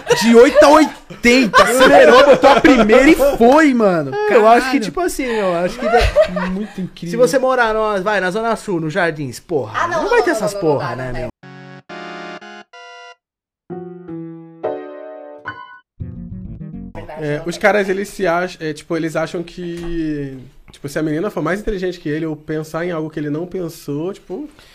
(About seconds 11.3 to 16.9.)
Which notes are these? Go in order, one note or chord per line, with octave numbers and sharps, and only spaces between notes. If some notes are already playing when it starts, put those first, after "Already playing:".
C#3 F#3
F3 G#3 D4 D#4 F4 F#4
G#3 F4 F#5
B4 F5
F3 F#4
E3
D4 F#4 A4 C5 D#5
B5 C6 F#6
E2 G2 B2 F3
F#1 F3 A#3
F#1 A2 F#3
E1 A1 D#2 A2
D#3 G3
F1 F#3 A#3 C#4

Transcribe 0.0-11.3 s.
De 8 a 80, acelerou, botou a primeira e foi, mano. Eu acho que, tipo assim, eu acho que... de- Muito incrível. Se você morar no, vai, na Zona Sul, no Jardins, porra, Ah, não, não, vai não, ter não, essas não, porra, né, não, é meu?